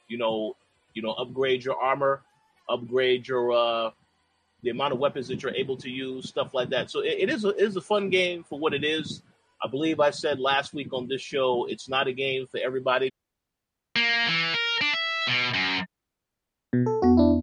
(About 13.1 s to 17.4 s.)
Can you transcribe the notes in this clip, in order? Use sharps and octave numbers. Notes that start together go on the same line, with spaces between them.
A#3
E3
A#4
D4
E5
B2
F#2
B2
A4
E2 B3 F#4
D4 E4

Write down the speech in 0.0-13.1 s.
You know, you know, upgrade your armor, upgrade your uh, the amount of weapons that you're able to use, stuff like that. So it, it is a, it is a fun game for what it is. I believe I said last week on this show, it's not a game for everybody